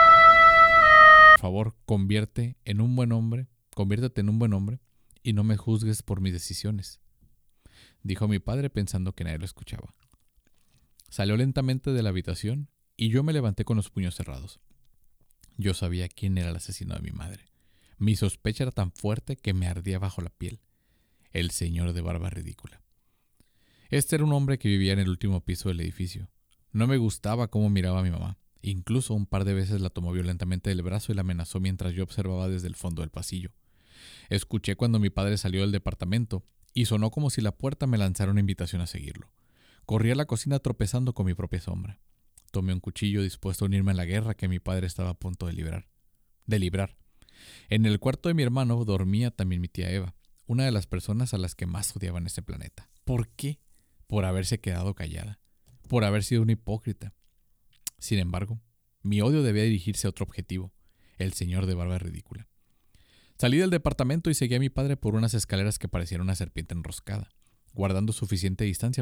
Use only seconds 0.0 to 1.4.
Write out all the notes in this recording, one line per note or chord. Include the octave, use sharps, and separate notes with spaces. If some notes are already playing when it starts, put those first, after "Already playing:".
Already playing: E5
D#5